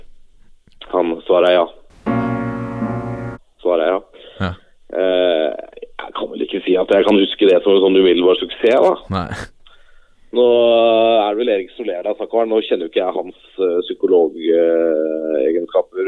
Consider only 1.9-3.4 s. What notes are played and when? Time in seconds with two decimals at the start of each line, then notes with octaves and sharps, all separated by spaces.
2.06 B1 A#2 A#3 C#4
2.82 B1 A#2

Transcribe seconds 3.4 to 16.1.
Svarer ja. ja. Eh, jeg kan vel ikke si at jeg kan huske det som en sånn umiddelbar suksess, da. Nei. Nå er det vel Erik Soler der, stakkar. Nå kjenner jo ikke jeg hans uh, psykologegenskaper.